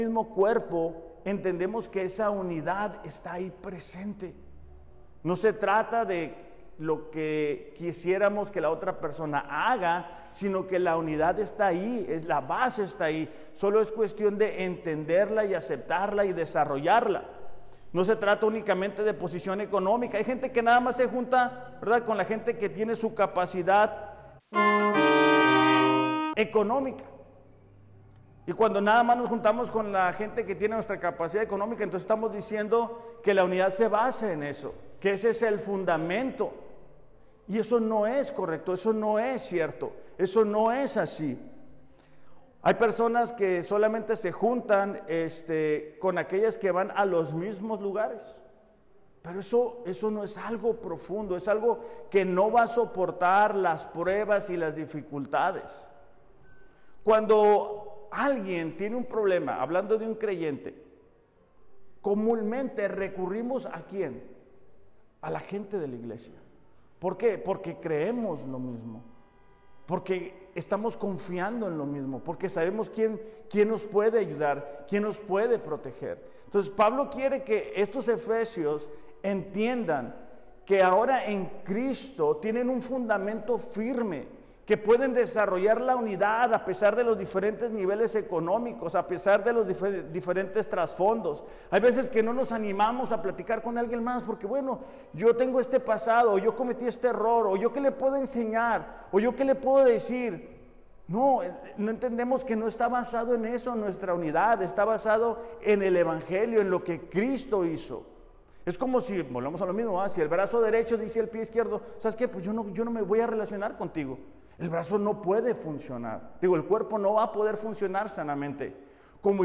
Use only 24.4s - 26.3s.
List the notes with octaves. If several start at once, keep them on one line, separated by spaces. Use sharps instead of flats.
G#3 F4
D3 D#4 G4
C3